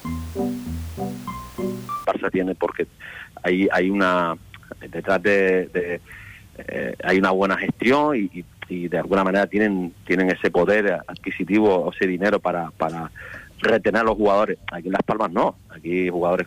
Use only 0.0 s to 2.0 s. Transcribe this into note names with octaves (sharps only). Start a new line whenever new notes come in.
E2 C6
C3 G3 B3
E2
C3 G3 B3
B1 C6
B2 G3 C6
D6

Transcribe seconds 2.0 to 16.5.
Barça tiene porque hay, hay una, detrás de eh, hay una buena gestión y, de alguna manera tienen tienen ese poder adquisitivo o ese dinero para, para retener a los jugadores. Aquí en Las Palmas no, aquí jugadores